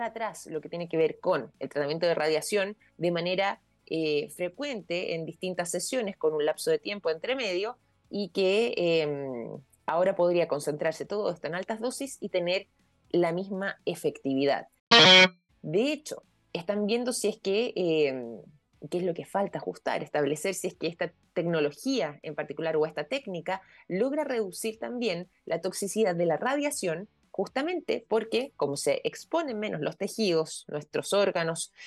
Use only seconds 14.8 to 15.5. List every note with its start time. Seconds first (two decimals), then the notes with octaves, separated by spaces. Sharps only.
14.92 A#3
14.99 D#3
15.05 F#3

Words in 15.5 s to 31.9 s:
De hecho, están viendo si es que, em, qué es lo que falta ajustar, establecer si es que esta tecnología en particular o esta técnica logra reducir también la toxicidad de la radiación justamente porque como se exponen menos los tejidos, nuestros órganos